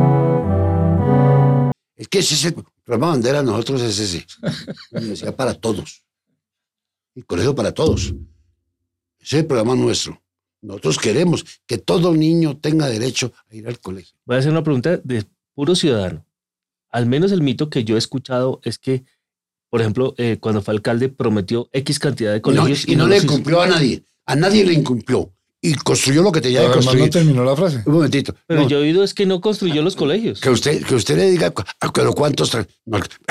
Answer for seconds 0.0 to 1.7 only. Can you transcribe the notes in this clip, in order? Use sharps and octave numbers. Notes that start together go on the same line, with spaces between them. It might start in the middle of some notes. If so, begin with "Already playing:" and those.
Already playing: C#3 E3 B3
F#2 E3 G3
C#3 G3 B3